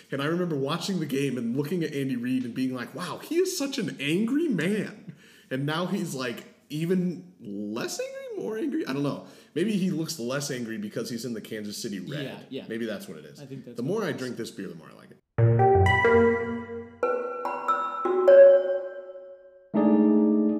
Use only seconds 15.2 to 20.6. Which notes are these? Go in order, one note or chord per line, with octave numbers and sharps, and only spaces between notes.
A#2
G4
F#2
B5
A#3
B4
B5
E6
F#4
C#5
G#3 A3 D4 D#4 G#4 D5